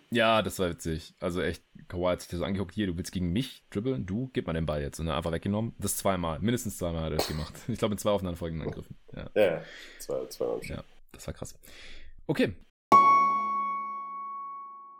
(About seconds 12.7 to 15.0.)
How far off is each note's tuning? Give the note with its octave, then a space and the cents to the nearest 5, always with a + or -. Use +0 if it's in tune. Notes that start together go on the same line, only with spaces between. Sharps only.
C#6 +5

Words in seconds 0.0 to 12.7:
Ja, das war witzig. Also echt, Kawhi hat sich das angeguckt, hier, du willst gegen mich dribbeln, du, gib mal den Ball jetzt. Und dann einfach weggenommen. Das zweimal, mindestens zweimal hat er das gemacht. Ich glaube, in zwei aufeinanderfolgenden Angriffen. Ja, ja zwei, zweimal. Ja, das war krass. Okay,